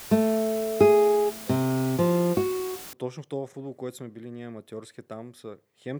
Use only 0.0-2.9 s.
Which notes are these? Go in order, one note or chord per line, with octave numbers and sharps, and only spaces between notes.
A3
G#4
C3
F3
F#4